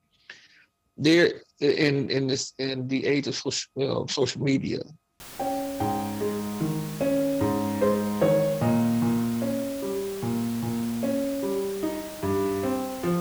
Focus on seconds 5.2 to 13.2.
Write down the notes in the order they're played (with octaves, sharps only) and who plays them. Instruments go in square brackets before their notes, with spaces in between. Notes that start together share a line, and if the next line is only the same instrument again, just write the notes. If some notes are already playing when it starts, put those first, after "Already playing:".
[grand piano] C#4 G5
G#2 G5
G#3
D#3
C#4
G#2
G#3 C5
D#3 C#5
A#2 D#5
A#2
C#4
G3
A#2
A#2
C#4
G3
D#4
G2
C4
F3